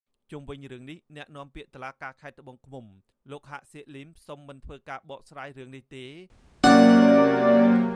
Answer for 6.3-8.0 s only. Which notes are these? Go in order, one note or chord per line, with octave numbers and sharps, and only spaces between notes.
C3 F#3 A#3 C#4 D5 F#5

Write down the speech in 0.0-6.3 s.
ជុំវិញរឿងនេះអ្នកនាំពាក្យតឡាការខេត្តត្បូងឃ្មុំលោកហាក់សៀកលីមសុំមិនធ្វើការបកស្រាយរឿងនេះទេ